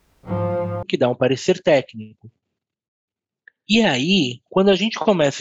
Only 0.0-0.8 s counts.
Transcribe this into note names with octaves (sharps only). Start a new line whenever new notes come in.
G#2 F3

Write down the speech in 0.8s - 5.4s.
que dá um parecer técnico, e aí, quando a gente começa